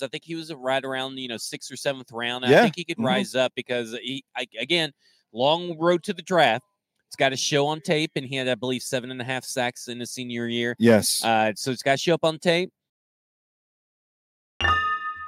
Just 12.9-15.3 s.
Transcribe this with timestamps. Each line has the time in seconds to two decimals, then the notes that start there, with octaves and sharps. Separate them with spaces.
14.61 F7
14.64 A6
14.68 D#6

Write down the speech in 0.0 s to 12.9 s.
I think he was right around you know sixth or seventh round. Yeah. I think he could Mhm. rise up because he I, again long road to the draft. It's got to show on tape, and he had I believe seven and a half sacks in his senior year. Yes. Uh, so it's got to show up on tape.